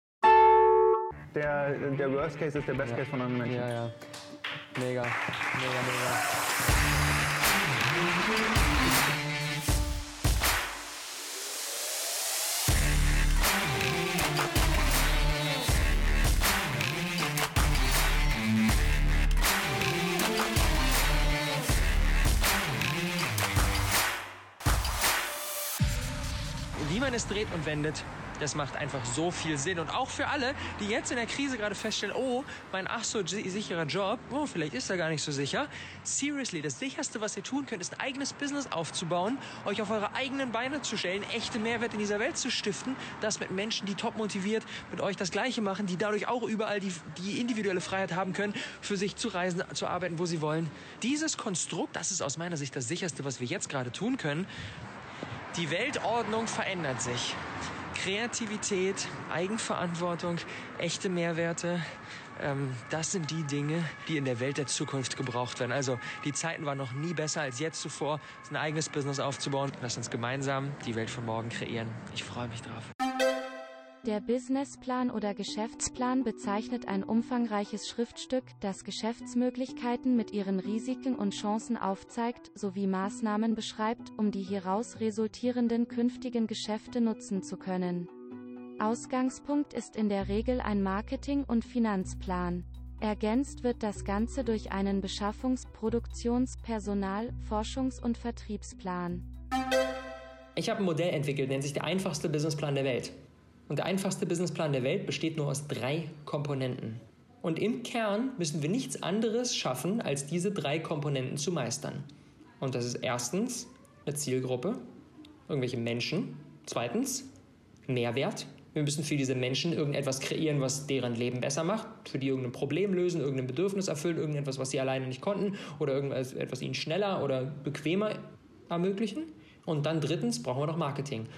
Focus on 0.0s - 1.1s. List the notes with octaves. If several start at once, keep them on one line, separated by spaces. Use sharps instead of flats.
F#4 A4 A5